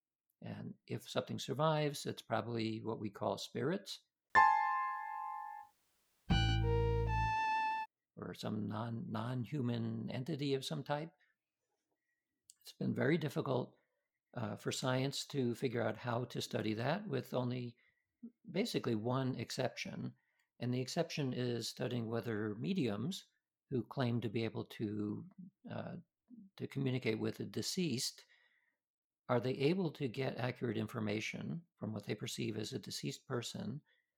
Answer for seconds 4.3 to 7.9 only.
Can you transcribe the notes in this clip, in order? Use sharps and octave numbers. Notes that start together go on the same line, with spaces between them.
G#5 A5 C6 A6
A1 E4 G5 F#6
A#4
A5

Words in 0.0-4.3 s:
And if something survives, it's probably what we call spirits